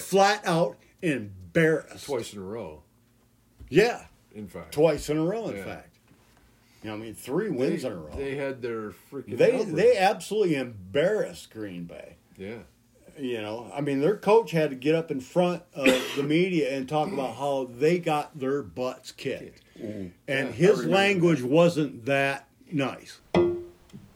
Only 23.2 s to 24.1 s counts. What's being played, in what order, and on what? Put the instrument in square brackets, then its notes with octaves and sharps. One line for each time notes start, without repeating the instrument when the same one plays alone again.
[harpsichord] F2